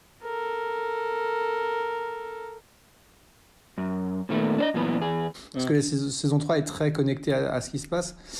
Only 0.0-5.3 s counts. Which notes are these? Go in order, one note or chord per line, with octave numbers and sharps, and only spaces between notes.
A4 A#4
F#2
A#2 D#3 A3 B3
D4 C5 D#5
F#2 A#2 E3 B3
E2 G#4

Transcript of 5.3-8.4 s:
Parce que la saison 3 est très connectée à, ce qui se passe.